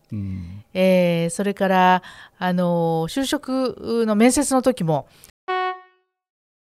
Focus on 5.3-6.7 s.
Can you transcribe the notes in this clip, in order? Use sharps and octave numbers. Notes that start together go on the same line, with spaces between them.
F#4